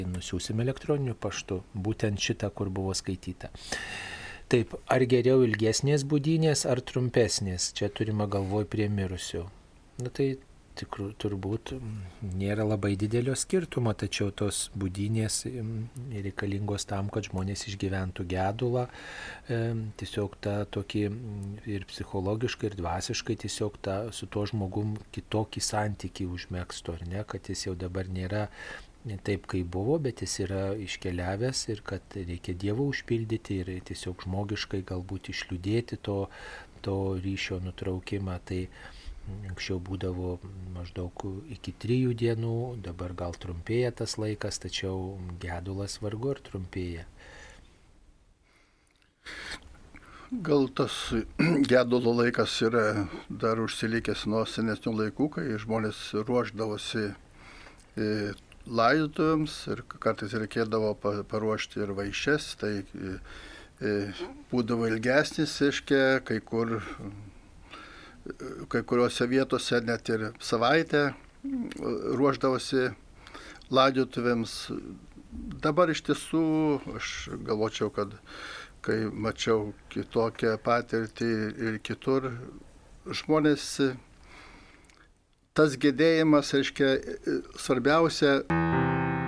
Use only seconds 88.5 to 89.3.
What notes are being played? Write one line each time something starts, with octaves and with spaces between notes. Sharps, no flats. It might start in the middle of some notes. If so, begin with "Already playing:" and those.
Already playing: E2
C3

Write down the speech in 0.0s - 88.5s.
nusiųsime elektroniniu paštu, būtent šitą, kur buvo skaityta. Taip, ar geriau ilgesnės būdynės ar trumpesnės, čia turime galvoj prie mirusių. Na tai tikrų, turbūt nėra labai didelio skirtumo, tačiau tos būdynės reikalingos tam, kad žmonės išgyventų gedulą, tiesiog tą tokį ir psichologiškai, ir dvasiškai tiesiog tą, su tuo žmogum kitokį santykį užmėgstų, ar ne, kad jis jau dabar nėra ne taip, kaip buvo, bet jis yra iškeliavęs ir kad reikia Dievo užpildyti ir tiesiog žmogiškai galbūt išliūdėti to, to ryšio nutraukimą. Tai anksčiau būdavo maždaug iki trijų dienų, dabar gal trumpėja tas laikas, tačiau gedulas vargu ar trumpėja. Gal tas gedulo laikas yra dar užsilikęs nuo senesnių laikų, kai žmonės ruoždavosi e, laidotuvėms ir kartais reikėdavo paruošti ir vaišes, tai e, būdavo ilgesnis, aiškia, kai kur, kai kuriuose vietose net ir savaitę ruoždavosi laidotuvėms. Dabar iš tiesų aš galvočiau, kad kai mačiau kitokią patirtį ir kitur, žmonės tas gedėjimas, reiškia, svarbiausia